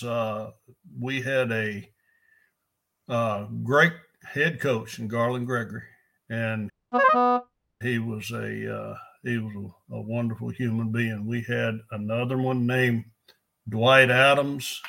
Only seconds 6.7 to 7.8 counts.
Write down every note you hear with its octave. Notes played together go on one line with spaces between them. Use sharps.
B3
C#5
C5
D#5
B3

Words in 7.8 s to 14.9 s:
he was a, uh, he was a, a wonderful human being. We had another one named Dwight Adams